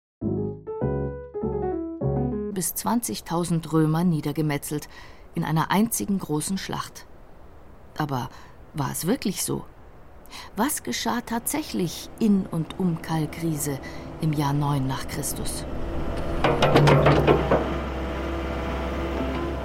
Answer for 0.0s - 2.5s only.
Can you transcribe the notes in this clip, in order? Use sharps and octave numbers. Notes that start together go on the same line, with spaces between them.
G#1 G#2 D#3 F#3 E4
G#4
A4
C#2 C#3 F#3 B4
G#4
C#2 C#3 F#3 A4
G#4
F#4
E4
C#2 C#3 F#3 C#4
B3
G#3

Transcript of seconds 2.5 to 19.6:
bis 20.000 Römer niedergemetzelt in einer einzigen großen Schlacht. Aber war es wirklich so? Was geschah tatsächlich in und um Kalkriese im Jahr 9 nach Christus?